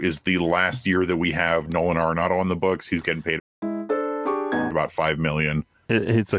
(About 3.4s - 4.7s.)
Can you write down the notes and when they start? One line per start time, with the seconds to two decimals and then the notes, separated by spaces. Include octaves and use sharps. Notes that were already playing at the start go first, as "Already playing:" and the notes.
3.62 G#3 E4
3.89 D4 A4 C5
4.25 D4 G4 G#4 C#6 D6
4.52 A1 E2 B3 D#4 G#6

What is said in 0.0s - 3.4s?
is the last year that we have Nolan Arenado on the books. He's getting paid